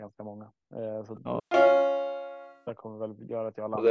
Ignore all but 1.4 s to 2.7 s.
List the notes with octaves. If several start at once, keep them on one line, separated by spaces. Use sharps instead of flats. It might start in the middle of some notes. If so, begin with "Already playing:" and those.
C#4 F4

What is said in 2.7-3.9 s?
det kommer väl göra att jag landar.